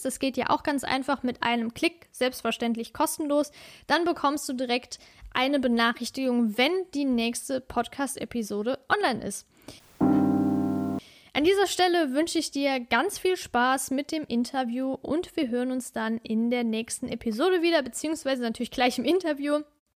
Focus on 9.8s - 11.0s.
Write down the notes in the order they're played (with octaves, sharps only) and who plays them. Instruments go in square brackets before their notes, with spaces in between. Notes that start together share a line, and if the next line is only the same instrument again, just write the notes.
[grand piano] G2 D#3 G3 C4